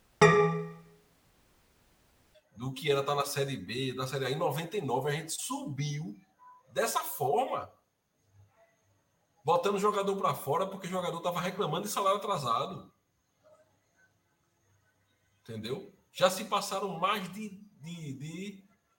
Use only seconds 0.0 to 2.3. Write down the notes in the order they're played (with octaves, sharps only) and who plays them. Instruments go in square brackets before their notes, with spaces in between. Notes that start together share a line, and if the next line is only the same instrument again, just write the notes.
[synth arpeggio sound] E3 G#4 D6 A#6 B6 D7